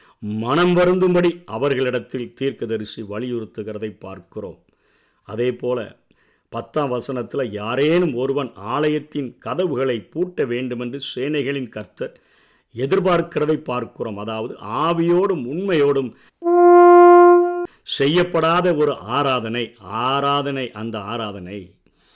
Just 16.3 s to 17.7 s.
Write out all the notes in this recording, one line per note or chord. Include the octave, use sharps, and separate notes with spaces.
F4